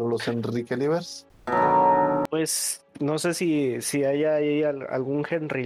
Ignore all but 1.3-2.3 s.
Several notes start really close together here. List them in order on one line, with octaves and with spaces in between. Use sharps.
B2 F#3 D#3 D3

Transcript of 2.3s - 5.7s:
Pues no sé si, si hay ahí algún Henry